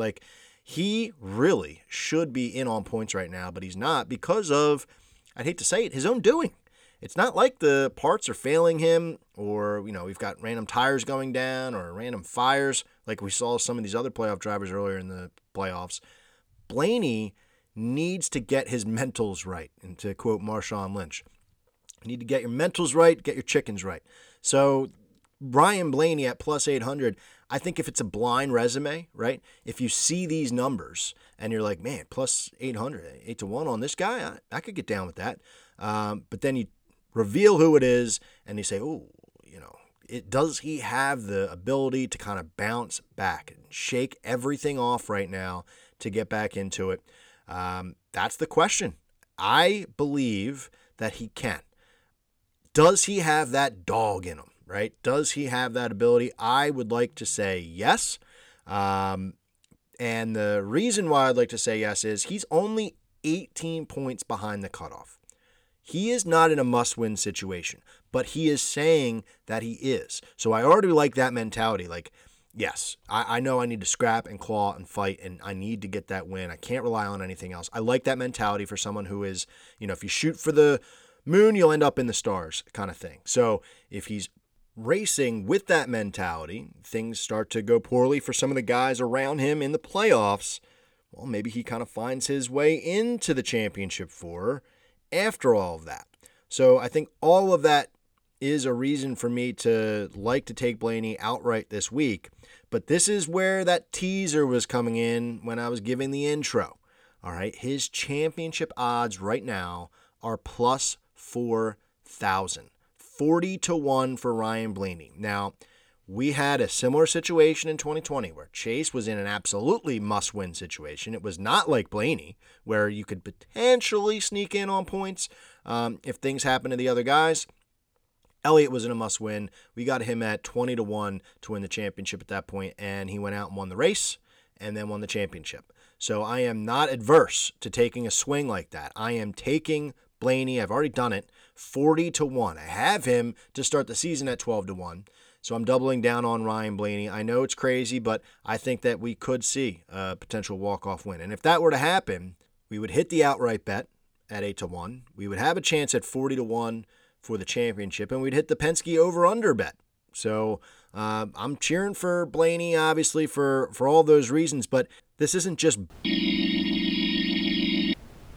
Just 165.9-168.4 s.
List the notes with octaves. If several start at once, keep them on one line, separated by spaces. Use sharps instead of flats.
F#3 G#3 A#3 C#4 D#4 E4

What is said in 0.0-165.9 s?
Like, he really should be in on points right now, but he's not because of, I'd hate to say it, his own doing. It's not like the parts are failing him or, you know, we've got random tires going down or random fires like we saw some of these other playoff drivers earlier in the playoffs. Blaney needs to get his mentals right. And to quote Marshawn Lynch, you need to get your mentals right, get your chickens right. So Ryan Blaney at plus 800, I think if it's a blind resume, right? If you see these numbers and you're like, man, plus 800, 8 to 1 on this guy, I, I could get down with that. Um, but then you reveal who it is and you say, oh, you know, it does he have the ability to kind of bounce back and shake everything off right now to get back into it? Um, that's the question. I believe that he can. Does he have that dog in him? right? Does he have that ability? I would like to say yes. Um, and the reason why I'd like to say yes is he's only 18 points behind the cutoff. He is not in a must win situation, but he is saying that he is. So I already like that mentality. Like, yes, I, I know I need to scrap and claw and fight, and I need to get that win. I can't rely on anything else. I like that mentality for someone who is, you know, if you shoot for the moon, you'll end up in the stars kind of thing. So if he's racing with that mentality, things start to go poorly for some of the guys around him in the playoffs. Well, maybe he kind of finds his way into the championship four after all of that. So I think all of that is a reason for me to like to take Blaney outright this week. But this is where that teaser was coming in when I was giving the intro. All right, his championship odds right now are plus 4,000. 40 to 1 for Ryan Blaney. Now, we had a similar situation in 2020 where Chase was in an absolutely must win situation. It was not like Blaney, where you could potentially sneak in on points um, if things happen to the other guys. Elliott was in a must win. We got him at 20 to 1 to win the championship at that point, and he went out and won the race and then won the championship. So I am not adverse to taking a swing like that. I am taking Blaney. I've already done it. 40 to 1. I have him to start the season at 12 to 1. So I'm doubling down on Ryan Blaney. I know it's crazy, but I think that we could see a potential walk-off win. And if that were to happen, we would hit the outright bet at 8 to 1. We would have a chance at 40 to 1 for the championship, and we'd hit the Penske over-under bet. So uh, I'm cheering for Blaney, obviously, for, for all those reasons, but this isn't just